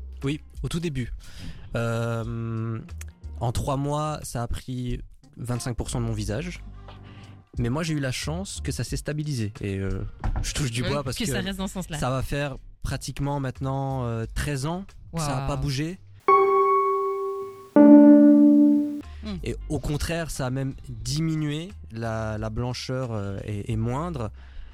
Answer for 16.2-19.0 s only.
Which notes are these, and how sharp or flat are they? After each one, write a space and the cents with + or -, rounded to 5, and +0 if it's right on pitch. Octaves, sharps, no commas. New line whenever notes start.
G4 +0 C#6 +0
A3 +0 D4 -5